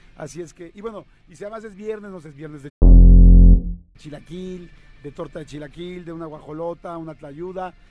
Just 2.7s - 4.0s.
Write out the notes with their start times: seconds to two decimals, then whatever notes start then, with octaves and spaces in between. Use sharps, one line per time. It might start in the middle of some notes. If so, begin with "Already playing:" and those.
2.82 F1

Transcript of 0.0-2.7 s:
Así es que, y bueno, y si además es viernes, no sé, es viernes de